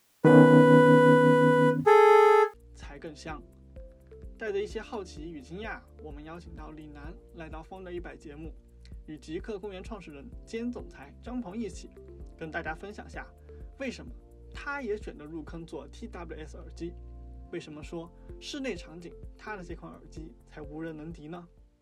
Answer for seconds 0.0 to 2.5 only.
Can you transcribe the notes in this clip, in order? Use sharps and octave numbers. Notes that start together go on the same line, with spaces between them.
D#3 B3 C#4 B4
G#4 A4